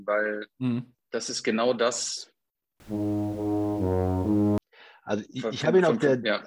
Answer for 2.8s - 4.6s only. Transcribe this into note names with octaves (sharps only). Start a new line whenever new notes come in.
G#2
G#2
F#2
G#2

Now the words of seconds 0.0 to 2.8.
weil Mhm. das ist genau das.